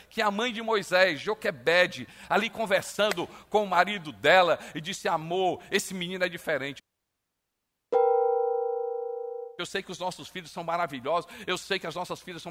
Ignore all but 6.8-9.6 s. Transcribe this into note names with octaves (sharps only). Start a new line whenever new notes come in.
A#4 B4 G5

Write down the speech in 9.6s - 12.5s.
Eu sei que os nossos filhos são maravilhosos, eu sei que as nossas filhas são